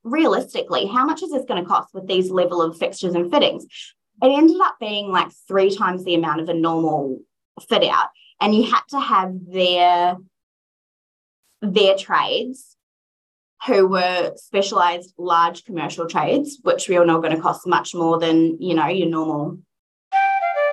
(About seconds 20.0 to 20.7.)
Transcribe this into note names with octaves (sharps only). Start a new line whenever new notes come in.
G5
F5
D5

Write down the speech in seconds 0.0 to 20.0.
realistically, how much is this going to cost with these level of fixtures and fittings? it ended up being like three times the amount of a normal fit out. And you had to have their their trades who were specialized large commercial trades, which we all know are going to cost much more than, you know, your normal